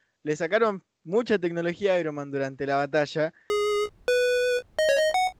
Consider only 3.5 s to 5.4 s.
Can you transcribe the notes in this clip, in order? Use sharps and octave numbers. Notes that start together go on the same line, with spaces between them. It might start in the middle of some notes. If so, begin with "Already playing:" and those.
Already playing: G#4
B4
D#5
C#5
D#5
F#5